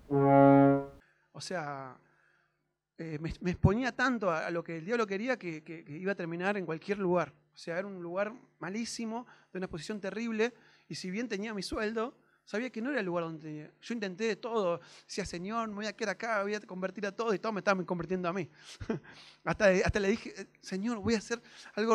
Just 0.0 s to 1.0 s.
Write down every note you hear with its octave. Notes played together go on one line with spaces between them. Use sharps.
C#3